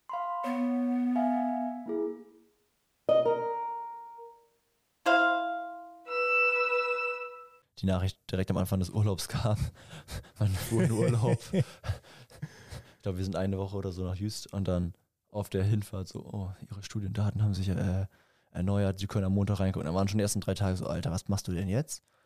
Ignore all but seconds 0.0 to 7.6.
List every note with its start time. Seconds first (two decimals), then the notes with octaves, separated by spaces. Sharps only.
0.09 F5 B5 C6
0.44 B3 C#5
1.16 E5 F5 G#5
1.86 A#3 E4 G#4
3.09 D#5
3.25 A#4
5.06 E4 C5 F5
6.08 B4 E6